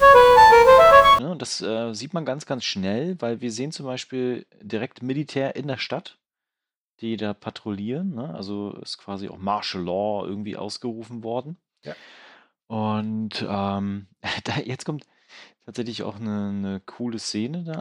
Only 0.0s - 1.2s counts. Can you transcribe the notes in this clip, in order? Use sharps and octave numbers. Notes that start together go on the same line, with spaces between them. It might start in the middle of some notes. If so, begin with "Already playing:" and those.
C#5
B4
A5
A#4
C5
E5
C#5
C#6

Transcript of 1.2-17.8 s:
Ne? Und das äh, sieht man ganz, ganz schnell, weil wir sehen zum Beispiel direkt Militär in der Stadt, die da patrouillieren. Ne? Also ist quasi auch Martial Law irgendwie ausgerufen worden. Ja. Und ähm, da, jetzt kommt, tatsächlich auch eine, eine coole Szene da.